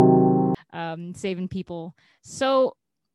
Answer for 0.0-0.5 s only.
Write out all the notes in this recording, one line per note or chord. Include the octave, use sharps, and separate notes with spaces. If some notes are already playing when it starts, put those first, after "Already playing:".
Already playing: C3 D#3 F#3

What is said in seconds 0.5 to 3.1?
um, saving people. So,